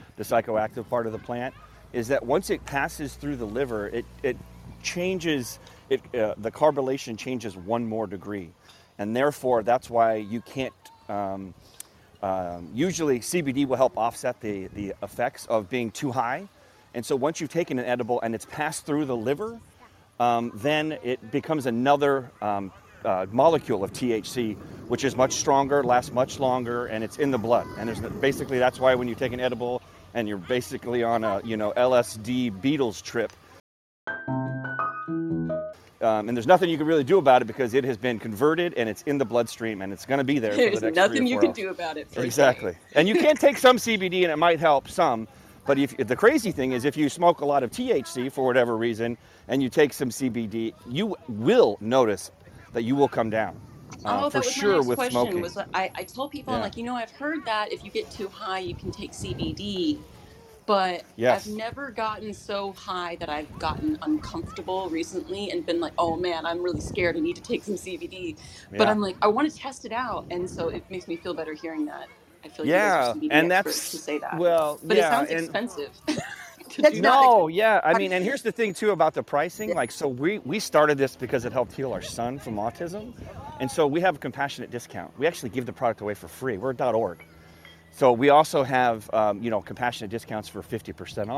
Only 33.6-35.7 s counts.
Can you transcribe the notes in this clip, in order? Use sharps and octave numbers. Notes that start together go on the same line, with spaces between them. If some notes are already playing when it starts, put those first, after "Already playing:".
G6
C3
C3
F#6
D#6
E3
E2
D#5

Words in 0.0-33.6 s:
the psychoactive part of the plant, is that once it passes through the liver, it it changes it, uh, the carbylation changes one more degree. And therefore, that's why you can't. Um, um, usually, CBD will help offset the, the effects of being too high. And so, once you've taken an edible and it's passed through the liver, um, then it becomes another um, uh, molecule of THC, which is much stronger, lasts much longer, and it's in the blood. And there's basically that's why when you take an edible and you're basically on a you know LSD Beatles trip,